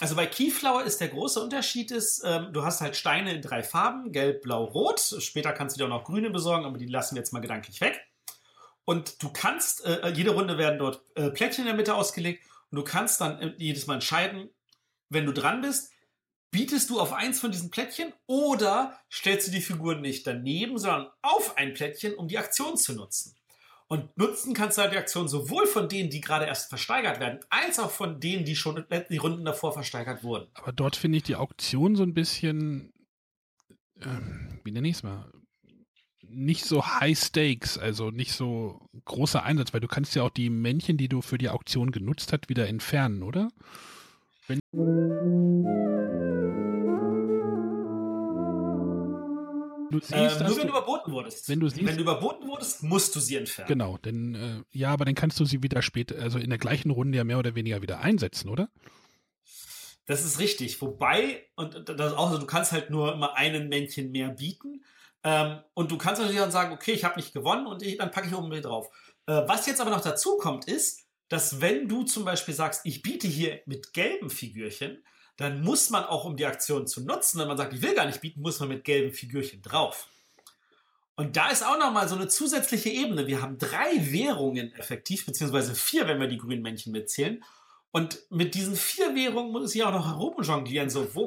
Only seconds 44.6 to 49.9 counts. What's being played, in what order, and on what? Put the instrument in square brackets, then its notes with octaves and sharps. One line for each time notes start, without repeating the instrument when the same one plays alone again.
[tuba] E3 [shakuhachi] D4
[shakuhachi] A4
B4
C5
D5
[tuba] F3
[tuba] G#2 [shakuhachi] F5
[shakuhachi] E5
D5
C5
[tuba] F2 [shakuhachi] D5
[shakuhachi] C5
B4
A4
[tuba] G#2
[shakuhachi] F4
[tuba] A2 [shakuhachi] G#4
[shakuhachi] A4
A4
[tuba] A2 [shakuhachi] G#4
[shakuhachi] F4
G#4
[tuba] A2 [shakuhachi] E4
[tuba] F2
[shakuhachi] D4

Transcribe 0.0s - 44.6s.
also bei Keyflower ist der große Unterschied ist, ähm, du hast halt Steine in drei Farben, gelb, blau, rot. Später kannst du dir auch noch grüne besorgen, aber die lassen wir jetzt mal gedanklich weg. Und du kannst, äh, jede Runde werden dort äh, Plättchen in der Mitte ausgelegt und du kannst dann äh, jedes Mal entscheiden, wenn du dran bist, bietest du auf eins von diesen Plättchen oder stellst du die Figuren nicht daneben, sondern auf ein Plättchen, um die Aktion zu nutzen. Und nutzen kannst du halt die Aktion sowohl von denen, die gerade erst versteigert werden, als auch von denen, die schon die Runden davor versteigert wurden. Aber dort finde ich die Auktion so ein bisschen, ähm, wie nenne ich es mal, nicht so High Stakes, also nicht so großer Einsatz, weil du kannst ja auch die Männchen, die du für die Auktion genutzt hast, wieder entfernen, oder? Wenn